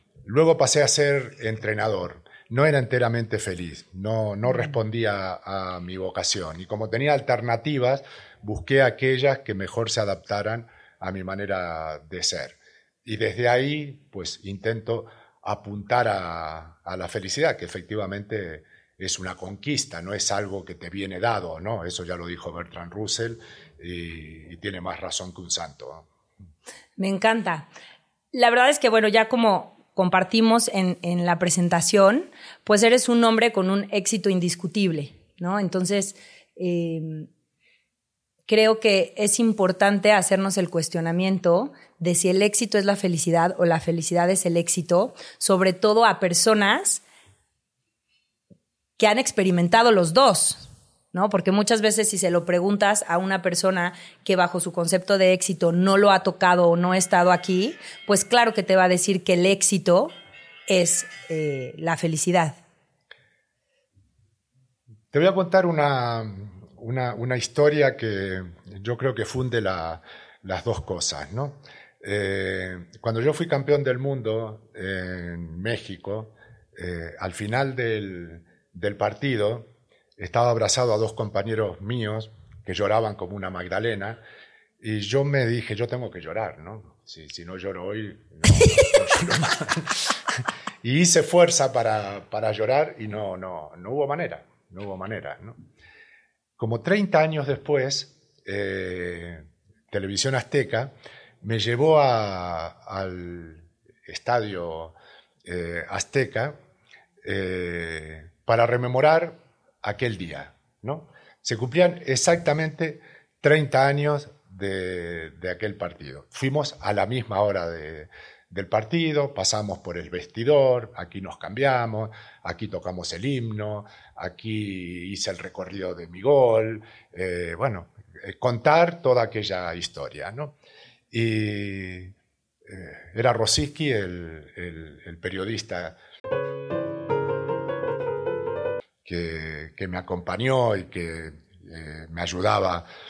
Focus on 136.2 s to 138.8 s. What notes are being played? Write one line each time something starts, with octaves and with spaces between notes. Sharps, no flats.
C5
C#3 B4 C#5
E3 C5 D5
C#3 G#4 A#4
A#4 C5
E3 A#4 C5
B4 C#5
B4
C#3 A#4 C5
B4
G#4 A#4
F3 A4 B4
A#4 C5
D5
B4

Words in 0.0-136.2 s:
Luego pasé a ser entrenador. No era enteramente feliz, no, no respondía a mi vocación y como tenía alternativas, busqué aquellas que mejor se adaptaran a mi manera de ser. Y desde ahí, pues intento apuntar a, a la felicidad, que efectivamente es una conquista, no es algo que te viene dado, ¿no? Eso ya lo dijo Bertrand Russell y, tiene más razón que un santo. Me encanta. La verdad es que, bueno, ya como compartimos en, la presentación, pues eres un hombre con un éxito indiscutible, ¿no? Entonces, eh, creo que es importante hacernos el cuestionamiento de si el éxito es la felicidad o la felicidad es el éxito, sobre todo a personas que han experimentado los dos, ¿no? Porque muchas veces si se lo preguntas a una persona que bajo su concepto de éxito no lo ha tocado o no ha estado aquí, pues claro que te va a decir que el éxito es eh, la felicidad. Te voy a contar una, una, historia que yo creo que funde las dos cosas, ¿no? Eh, cuando yo fui campeón del mundo en México, eh, al final del, del partido, estaba abrazado a dos compañeros míos que lloraban como una Magdalena, y yo me dije, yo tengo que llorar, ¿no? Si, no lloro hoy, no, lloro más. y hice fuerza para, para, llorar y no, no, no hubo manera, no hubo manera, ¿no? Como 30 años después, eh, Televisión Azteca me llevó al estadio eh, Azteca eh, para rememorar aquel día. ¿no? Se cumplían exactamente 30 años de, aquel partido. Fuimos a la misma hora del partido, pasamos por el vestidor, aquí nos cambiamos, aquí tocamos el himno, aquí hice el recorrido de mi gol, eh, bueno, eh, contar toda aquella historia. ¿no? Y eh, era Rosiski el periodista